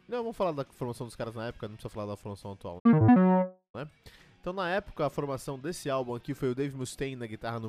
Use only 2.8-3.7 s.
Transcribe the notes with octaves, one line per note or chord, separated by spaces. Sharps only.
A#3
D#3
A2
B3
F#3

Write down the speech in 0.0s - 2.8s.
Não, vamos falar da formação dos caras na época, não precisa falar da formação atual,